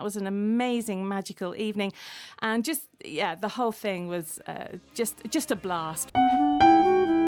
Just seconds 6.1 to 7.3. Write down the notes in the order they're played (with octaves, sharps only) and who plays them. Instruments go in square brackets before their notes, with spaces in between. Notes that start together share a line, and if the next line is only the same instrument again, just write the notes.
[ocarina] C4 [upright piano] F#5
[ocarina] C4
D4
[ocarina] E4 [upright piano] G5
[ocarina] F#4
E4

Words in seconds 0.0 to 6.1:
was an amazing, magical evening. And just, yeah, the whole thing was uh, just, just a blast,